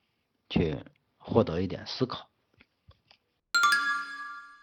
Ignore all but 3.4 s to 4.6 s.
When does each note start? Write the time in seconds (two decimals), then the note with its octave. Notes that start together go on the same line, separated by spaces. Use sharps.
3.55 F6
3.63 D6
3.72 G#6